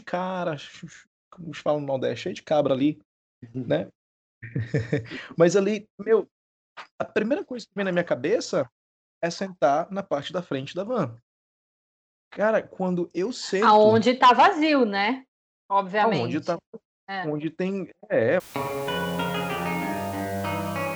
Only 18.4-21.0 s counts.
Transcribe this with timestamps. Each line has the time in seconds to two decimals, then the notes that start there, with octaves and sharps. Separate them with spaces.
18.56 C#3
18.88 F2 B4
19.19 C#3 A#4
19.34 G#4
19.50 F2 G4
19.66 D#4
19.82 G2
20.13 G2
20.44 E3 D#4
20.76 C#4